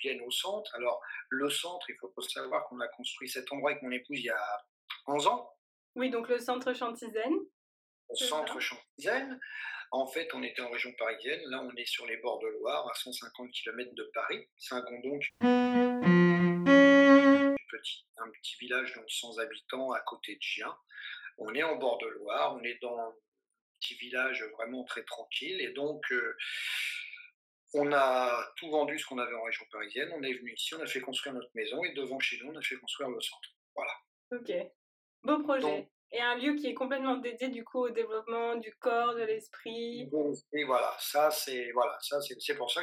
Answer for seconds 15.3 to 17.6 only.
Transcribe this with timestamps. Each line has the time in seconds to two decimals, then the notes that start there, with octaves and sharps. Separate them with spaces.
15.42 B3
16.02 F3
16.67 C#4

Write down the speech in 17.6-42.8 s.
petite, un petit village de 100 habitants à côté de Chien. On est en bord de Loire. On est dans un petit village vraiment très tranquille. Et donc, euh, on a tout vendu ce qu'on avait en région parisienne. On est venu ici, on a fait construire notre maison. Et devant chez nous, on a fait construire le centre. Voilà. Ok. Beau projet et un lieu qui est complètement dédié du coup au développement du corps, de l'esprit. Et voilà, ça c'est voilà, ça c'est pour ça